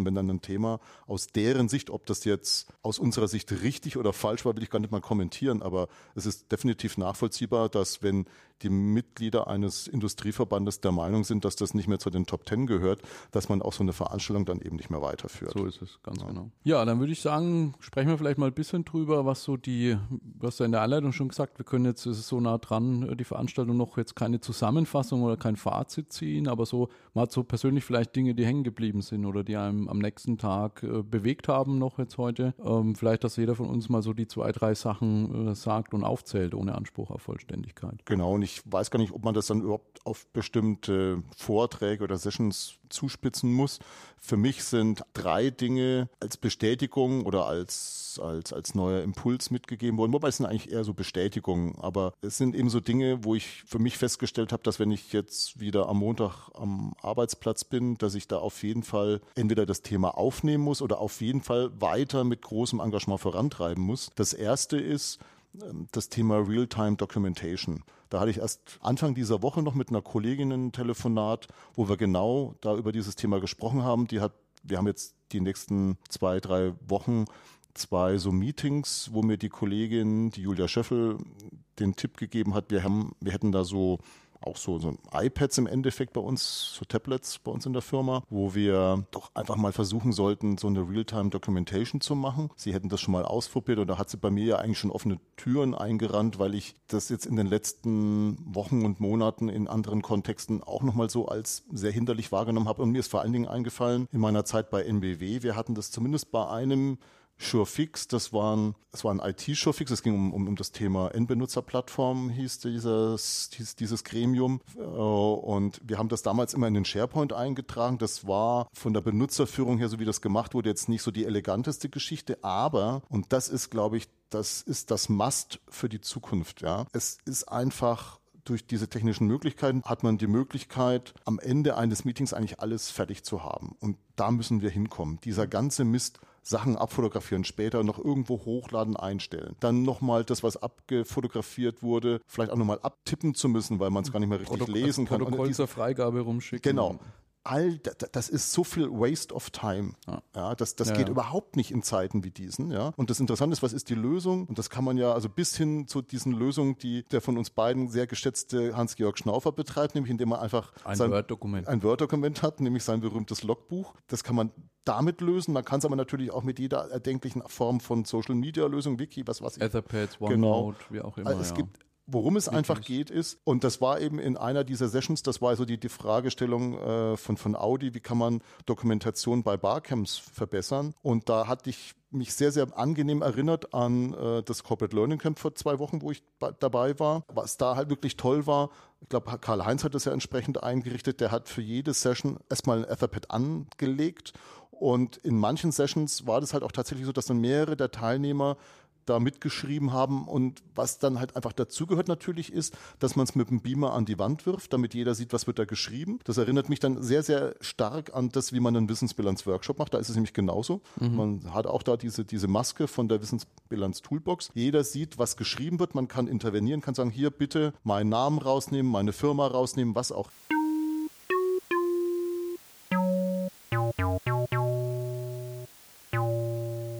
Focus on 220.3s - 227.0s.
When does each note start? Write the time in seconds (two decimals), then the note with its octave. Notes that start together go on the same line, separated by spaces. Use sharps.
220.51 D#4
221.30 F#4
221.71 F4
222.92 F#3
223.72 A#2
223.99 F#2
224.26 B2
224.52 B2
226.13 A#2